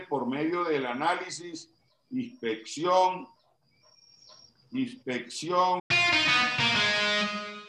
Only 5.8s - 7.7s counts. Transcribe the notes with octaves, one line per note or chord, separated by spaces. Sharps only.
F4
D#4
B3
A#3
G#3